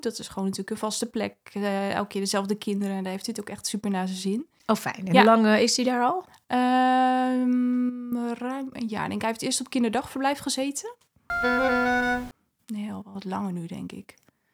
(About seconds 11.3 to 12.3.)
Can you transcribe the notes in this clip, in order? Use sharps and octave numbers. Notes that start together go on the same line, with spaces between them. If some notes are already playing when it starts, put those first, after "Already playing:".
Already playing: F5
B3
C4 F#5
B3 F5
F#5
F#5